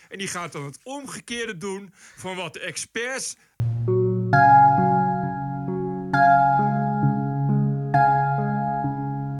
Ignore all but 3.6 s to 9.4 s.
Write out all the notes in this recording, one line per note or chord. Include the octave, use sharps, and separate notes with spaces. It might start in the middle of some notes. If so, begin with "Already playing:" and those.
Already playing: A#2
F#3
C#3 F5 G#5
F#3
C#3
F#3
C#3 F5 G#5
G#3
C#3
G#3
C#3 F5 G#5
G#3
C#3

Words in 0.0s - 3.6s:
En die gaat dan het omgekeerde doen van wat de experts